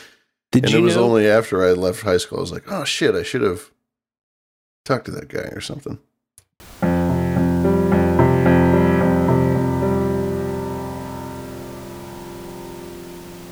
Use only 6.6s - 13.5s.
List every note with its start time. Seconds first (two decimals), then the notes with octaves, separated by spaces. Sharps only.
6.82 F2
7.09 C3
7.36 F2
7.64 G3
7.92 F2
8.19 C3
8.46 F2
8.73 G3
9.01 F2
9.28 C3
9.55 F2
9.82 G3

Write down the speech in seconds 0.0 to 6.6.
Did and you it was know- only after I left high school, I was like, oh shit, I should have talked to that guy or something.